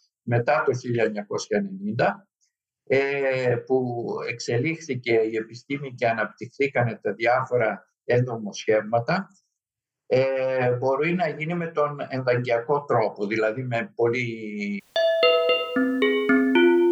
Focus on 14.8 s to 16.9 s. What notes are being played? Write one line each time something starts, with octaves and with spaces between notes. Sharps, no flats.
E5
B4
B4
C4
G#4
C4
F4